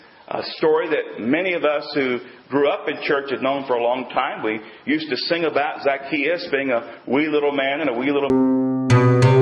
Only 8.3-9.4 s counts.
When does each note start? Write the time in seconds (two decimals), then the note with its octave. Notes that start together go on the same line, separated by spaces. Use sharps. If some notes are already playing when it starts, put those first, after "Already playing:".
Already playing: C3
8.90 B2
9.22 C3